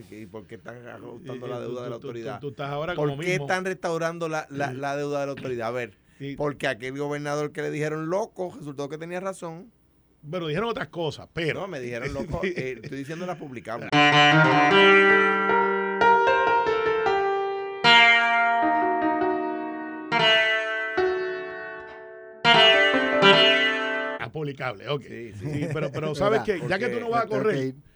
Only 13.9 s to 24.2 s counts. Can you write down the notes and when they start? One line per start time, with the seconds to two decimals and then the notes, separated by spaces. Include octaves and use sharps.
13.92 D3
14.12 D3
14.31 D#3 D#4
14.44 C3
14.51 D3
14.71 G3 G4
15.10 A4
15.49 A#4
16.01 A#4
16.27 C5
16.47 A#4
16.66 A4
16.86 A4
17.06 G4
17.84 A#3
18.62 D#4
18.82 F#4
19.02 D#4
19.21 F#4
20.12 A#3
20.19 A3
20.97 F#4
22.45 A#3
22.54 A3 G4
22.74 D4
22.94 C4
23.12 D4
23.22 G3
23.33 A3